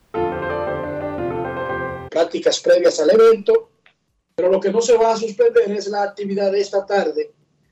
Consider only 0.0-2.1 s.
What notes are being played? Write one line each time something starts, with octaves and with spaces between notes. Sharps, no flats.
F2 D3 F4 A4
G4 C5
C5
A4 D5
F2 D3 G4 C5
D4
D4 G4
F2 C3 F4
F4 A4
G4 C5
G4 C5
F2 C3 G4 C5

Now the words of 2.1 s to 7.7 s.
prácticas previas al evento, pero lo que no se va a suspender es la actividad de esta tarde